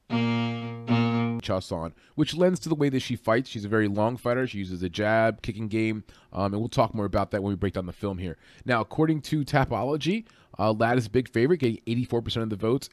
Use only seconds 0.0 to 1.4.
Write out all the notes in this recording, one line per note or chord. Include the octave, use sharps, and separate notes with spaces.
A#2 A#3
A#2 A#3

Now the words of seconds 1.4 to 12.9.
Chiasson, which lends to the way that she fights. She's a very long fighter. She uses a jab, kicking game, um, and we'll talk more about that when we break down the film here. Now, according to Tapology, uh, Ladd is a big favorite, getting 84% of the votes.